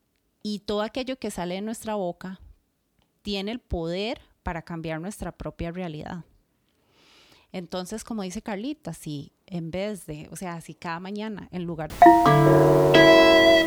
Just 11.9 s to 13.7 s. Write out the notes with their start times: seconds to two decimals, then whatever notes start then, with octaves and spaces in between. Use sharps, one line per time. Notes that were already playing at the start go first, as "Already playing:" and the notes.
12.02 E4 F5
12.26 D3 E4 D6
12.46 F#2
12.95 G#3 E4 E5